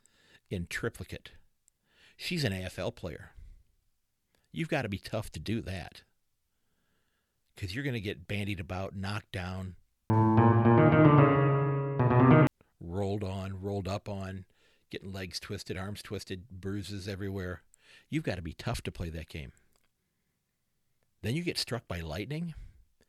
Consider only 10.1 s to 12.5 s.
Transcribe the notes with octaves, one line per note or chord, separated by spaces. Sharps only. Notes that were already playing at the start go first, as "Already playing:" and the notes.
Already playing: A2
A#2
A#2
D#3
D#3
D3
C#3
B2
B2
C3
D#3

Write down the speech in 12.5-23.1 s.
rolled on, rolled up on, getting legs twisted, arms twisted, bruises everywhere. You've got to be tough to play that game. Then you get struck by lightning,